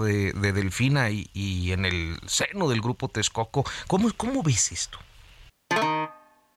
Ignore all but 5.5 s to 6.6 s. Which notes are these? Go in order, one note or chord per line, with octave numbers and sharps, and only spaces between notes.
F3
A3
D#3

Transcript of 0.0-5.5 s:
de, de Delfina y, y en el seno del grupo Texcoco. ¿Cómo, cómo ves